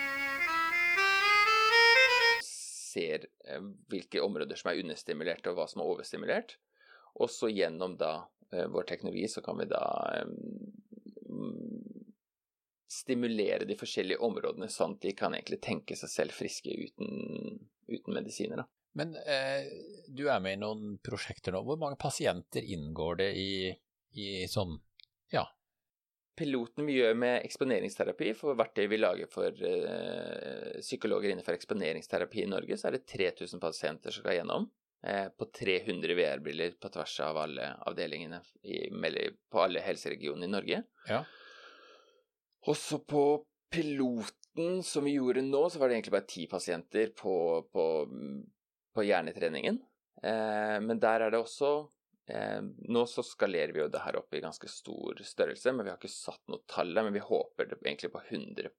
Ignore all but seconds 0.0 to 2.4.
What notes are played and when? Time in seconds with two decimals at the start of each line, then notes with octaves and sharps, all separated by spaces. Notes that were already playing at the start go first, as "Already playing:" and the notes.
Already playing: C#4
0.39 F4
0.47 E4
0.71 F4
0.96 G4
1.21 G#4
1.46 A4
1.71 A#4
1.95 C5
2.08 B4
2.20 A#4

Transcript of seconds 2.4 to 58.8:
ser eh, hvilke områder som er understimulert, og hva som er overstimulert. Og så gjennom da eh, vår teknologi, så kan vi da eh, stimulere de forskjellige områdene sånn at de kan egentlig tenke seg selv friske uten, uten medisiner. Da. Men eh, du er med i noen prosjekter nå. Hvor mange pasienter inngår det i, i sånn ja, Piloten vi gjør med eksponeringsterapi for verktøy vi lager for eh, psykologer innenfor eksponeringsterapi i Norge, så er det 3000 pasienter som skal gjennom. Eh, på 300 VR-briller på tvers av alle avdelingene i, på alle helseregionene i Norge. ja. Også på piloten som vi gjorde nå, så var det egentlig bare ti pasienter på, på, på hjernetreningen. Eh, men der er det også eh, Nå så skalerer vi jo det her opp i ganske stor størrelse, men vi har ikke satt noe tall der. Men vi håper det egentlig på 100